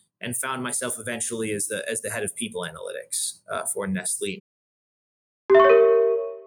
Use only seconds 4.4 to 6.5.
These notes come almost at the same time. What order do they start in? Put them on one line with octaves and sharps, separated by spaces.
G4 E5 C#6 C#5 A#4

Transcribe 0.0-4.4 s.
and found myself eventually as the as the head of people analytics uh, for Nestle